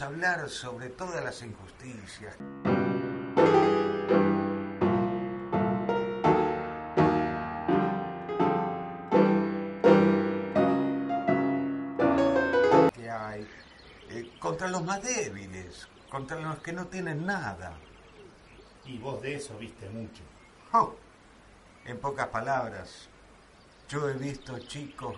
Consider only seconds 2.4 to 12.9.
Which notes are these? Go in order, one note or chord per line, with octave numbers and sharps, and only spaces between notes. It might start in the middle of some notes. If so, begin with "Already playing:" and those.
Already playing: C#2
C#2 B2 G3
G2 E3 G3 A4
G#4
G4
G#4
G2 E3 G3
C2 A#2 F3
C2 A#2 F3 A4
A#4
D#2 D#3 F#3 A4
D#2 D#3 F#3
F2 D3 G3
G#4
F2 D3 G3 A4
G2 E3 G3 A4
G2 E3 G3 A#4
C#2 C#3 F#3 D#5
F5
C#2 C#3 F#3 E5
E2 C#3 E3 D5
C#5
C5
B4
G#4
C#3 E3 A4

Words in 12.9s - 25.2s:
que hay eh, contra los más débiles, contra los que no tienen nada. Y vos de eso viste mucho. Oh, en pocas palabras, yo he visto chicos